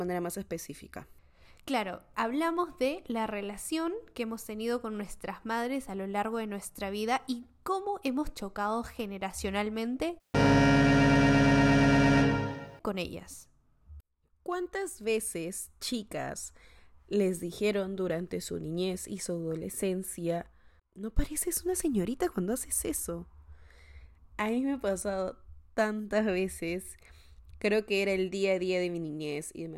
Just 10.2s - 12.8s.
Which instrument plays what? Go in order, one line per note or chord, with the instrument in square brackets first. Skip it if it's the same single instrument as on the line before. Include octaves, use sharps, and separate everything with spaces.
[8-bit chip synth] G#1 C#3 A#4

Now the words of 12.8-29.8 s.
con ellas. ¿Cuántas veces chicas les dijeron durante su niñez y su adolescencia, no pareces una señorita cuando haces eso? A mí me ha pasado tantas veces. Creo que era el día a día de mi niñez y de mi